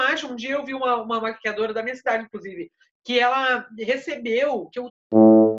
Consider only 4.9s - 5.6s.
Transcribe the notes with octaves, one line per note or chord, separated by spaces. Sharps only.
A2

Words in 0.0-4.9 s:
acho, um dia eu vi uma, uma maquiadora da minha cidade, inclusive, que ela recebeu, que eu